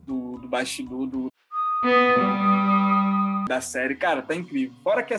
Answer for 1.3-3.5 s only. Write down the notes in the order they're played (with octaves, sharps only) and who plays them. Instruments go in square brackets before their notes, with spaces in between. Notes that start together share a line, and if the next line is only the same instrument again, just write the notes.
[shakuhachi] D#6
[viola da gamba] B3
G3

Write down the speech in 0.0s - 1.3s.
do, do bastidor do,